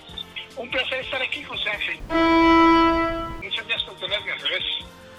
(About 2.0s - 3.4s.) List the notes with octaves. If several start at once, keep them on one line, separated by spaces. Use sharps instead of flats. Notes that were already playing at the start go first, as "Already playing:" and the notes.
E4